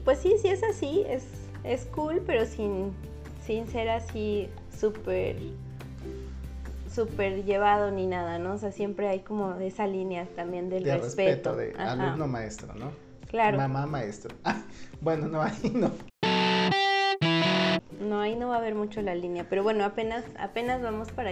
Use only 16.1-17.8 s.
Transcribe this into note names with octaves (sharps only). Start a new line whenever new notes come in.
F#3 A4
G4
E3 E4
F#3 E4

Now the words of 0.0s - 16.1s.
Pues sí, sí es así. Es, es cool, pero sin, sin ser así súper súper llevado ni nada, ¿no? O sea, siempre hay como esa línea también del De respeto. respeto, de Ajá. alumno maestro, ¿no? Claro. Mamá maestro. Ah, bueno, no, ahí no.